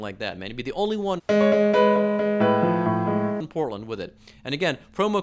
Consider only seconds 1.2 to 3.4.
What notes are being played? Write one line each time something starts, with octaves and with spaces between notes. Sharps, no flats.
G#3
C#5
G#3
G#3 B4
G#3
G#3
A2 B4
F3
A2
G#3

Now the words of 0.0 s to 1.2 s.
like that? Man, you'd be the only one